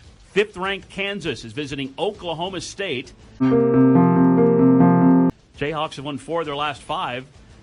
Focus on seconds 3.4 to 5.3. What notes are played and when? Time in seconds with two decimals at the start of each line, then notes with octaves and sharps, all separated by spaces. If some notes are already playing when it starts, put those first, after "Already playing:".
Already playing: C3
3.51 A#3
3.74 C3
3.95 F3
4.16 C3
4.37 A#3
4.59 C3
4.80 F3
5.01 C3